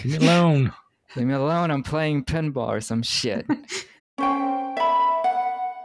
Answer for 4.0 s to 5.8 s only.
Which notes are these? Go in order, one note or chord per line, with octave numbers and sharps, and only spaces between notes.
C#4 C5 G5
E5 B5
F#5